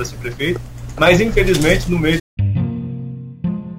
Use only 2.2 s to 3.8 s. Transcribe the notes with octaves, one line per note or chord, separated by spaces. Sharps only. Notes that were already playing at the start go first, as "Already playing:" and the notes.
G2
C3 F3 F#3 A#3
F3 G#3